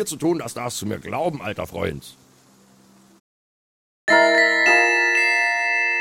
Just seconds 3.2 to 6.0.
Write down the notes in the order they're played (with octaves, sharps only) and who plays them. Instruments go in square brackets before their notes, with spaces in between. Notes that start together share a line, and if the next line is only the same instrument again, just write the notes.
[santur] G#3 E4 A#4 [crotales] A6 A#6 C7
[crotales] A6 B6
[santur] F4 G#4 A#4 [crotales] E7
[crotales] C7 E7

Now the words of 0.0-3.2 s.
zu tun, das darfst du mir glauben, alter Freund.